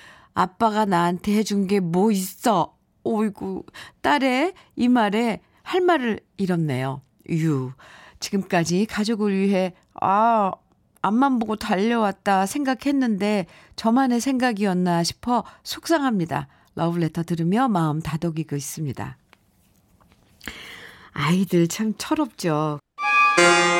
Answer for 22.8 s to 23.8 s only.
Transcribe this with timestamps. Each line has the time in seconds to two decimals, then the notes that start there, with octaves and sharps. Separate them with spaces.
22.99 G#5 D6
23.38 F3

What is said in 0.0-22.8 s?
아빠가 나한테 해준 게 뭐 있어. 오이구, 딸의 이 말에 할 말을 잃었네요. 유. 지금까지 가족을 위해, 아, 앞만 보고 달려왔다 생각했는데 저만의 생각이었나 싶어 속상합니다. 러브레터 들으며 마음 다독이고 있습니다. 아이들 참 철없죠.